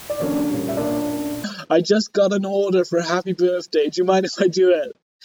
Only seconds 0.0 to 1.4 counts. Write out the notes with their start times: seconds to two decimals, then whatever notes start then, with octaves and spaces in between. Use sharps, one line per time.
0.10 D5
0.19 D3 F#3 A#3 C#4 D4 C#5
0.49 A#2 G3 C#4
0.68 E5
0.77 A#2 A#3 C#4 D4 D5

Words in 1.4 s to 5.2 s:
i just got an order for a happy birthday. Do you mind if i do it?